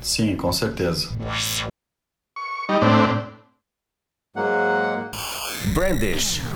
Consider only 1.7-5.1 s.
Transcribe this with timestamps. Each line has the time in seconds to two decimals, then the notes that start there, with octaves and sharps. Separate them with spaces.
2.36 C#6
2.69 G3 D#4
2.82 A2 C4 D4
4.36 G#2 F#3 G#3 A#3 F#5